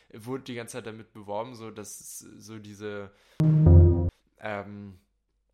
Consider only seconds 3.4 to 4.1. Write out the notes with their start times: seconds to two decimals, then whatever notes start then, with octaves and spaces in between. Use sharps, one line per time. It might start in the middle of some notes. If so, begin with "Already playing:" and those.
Already playing: D#3
3.66 F2